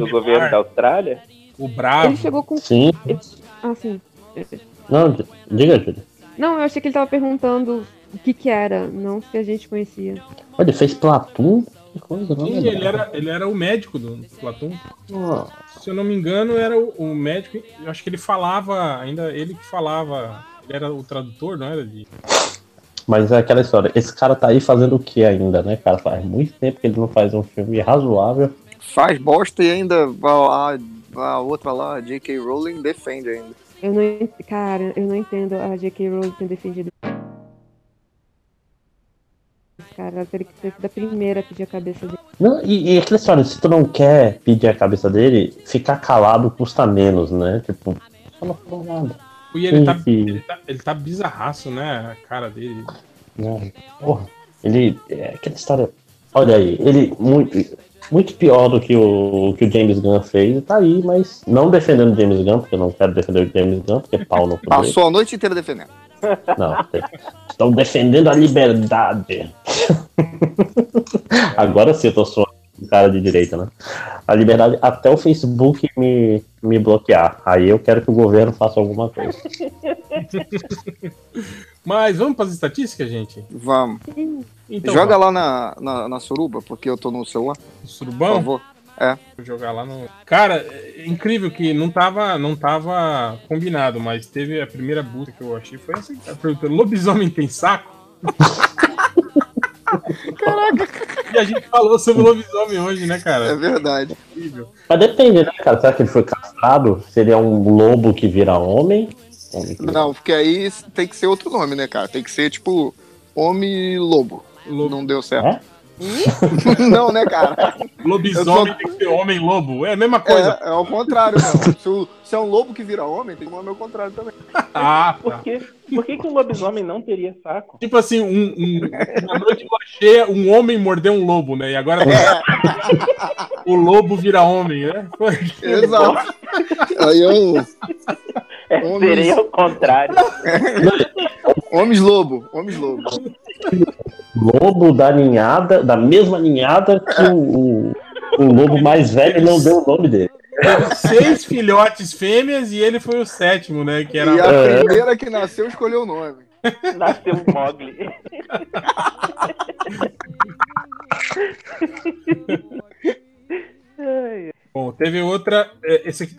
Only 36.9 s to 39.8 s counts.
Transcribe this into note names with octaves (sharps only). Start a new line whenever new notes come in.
A#2 D#3 G#3 A#3 C#4